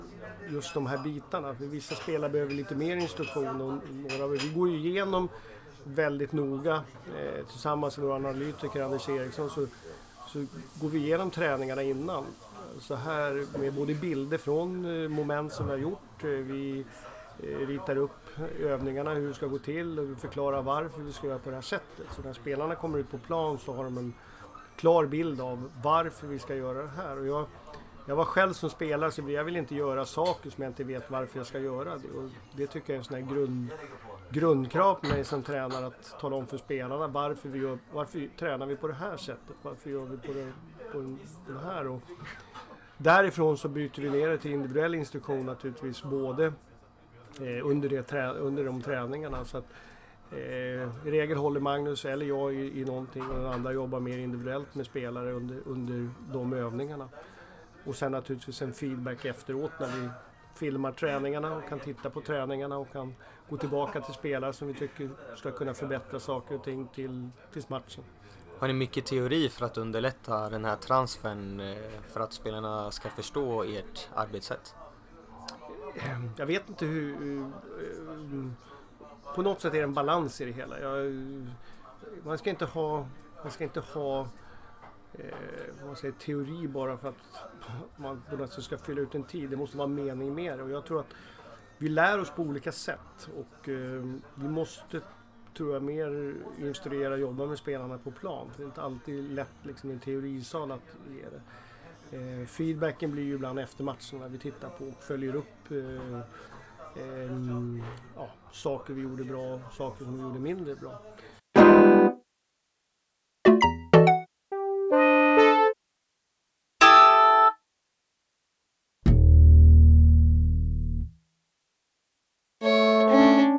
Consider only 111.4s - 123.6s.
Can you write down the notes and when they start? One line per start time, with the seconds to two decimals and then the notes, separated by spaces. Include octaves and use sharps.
111.56 G3 G#3 B3 D4 D#4 F4
113.45 A3 F4 F#4 D5
113.61 E2 A#5 B6
113.93 E3 F#4 A4 D5 D#5 A5
114.07 F#5
114.52 G4
114.92 D4 C5 D#5
115.37 A4
116.81 E4 G4 A4 D#6
119.06 D#1 D#2
122.63 A3 C#5
123.09 C#4 D4